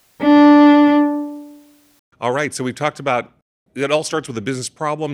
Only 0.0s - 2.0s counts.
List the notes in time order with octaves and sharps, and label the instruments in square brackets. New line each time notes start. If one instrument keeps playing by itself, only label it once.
[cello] D4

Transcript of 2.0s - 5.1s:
All right. So we've talked about it. All starts with a business problem.